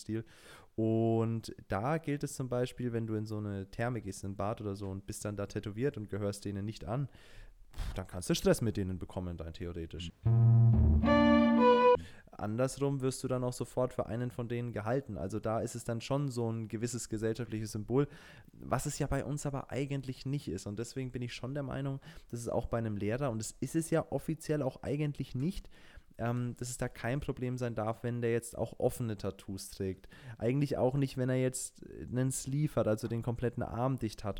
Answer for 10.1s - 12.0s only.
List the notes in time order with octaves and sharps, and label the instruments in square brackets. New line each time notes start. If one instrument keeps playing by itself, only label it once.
[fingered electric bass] A#2 A3
F#1 D#2 A3
[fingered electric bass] A#3 [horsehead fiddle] D4 D5
[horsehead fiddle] B4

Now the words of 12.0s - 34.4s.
Mhm. Andersrum wirst du dann auch sofort für einen von denen gehalten. Also da ist es dann schon so ein gewisses gesellschaftliches Symbol, was es ja bei uns aber eigentlich nicht ist. Und deswegen bin ich schon der Meinung, dass es auch bei einem Lehrer, und es ist es ja offiziell auch eigentlich nicht, ähm, dass es da kein Problem sein darf, wenn der jetzt auch offene Tattoos trägt. Eigentlich auch nicht, wenn er jetzt einen Sleeve hat, also den kompletten Arm dicht hat